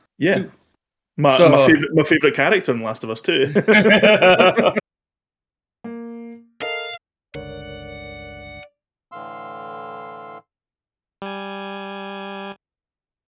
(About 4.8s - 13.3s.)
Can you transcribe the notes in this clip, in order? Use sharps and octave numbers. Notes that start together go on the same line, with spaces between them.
A#3
A4 A#4 D#5 F5
G1 C#2 D3 A#4 C#5 D5 F#5
A2 D3 E3 F5 C6 E6
G3 G#5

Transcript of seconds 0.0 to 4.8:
Yeah, my So- my favorite my favorite character in Last of Us too.